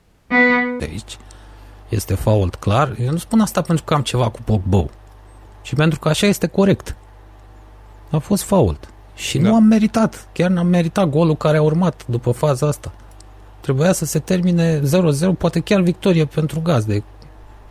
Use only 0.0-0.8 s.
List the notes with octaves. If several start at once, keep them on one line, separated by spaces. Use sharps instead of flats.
B3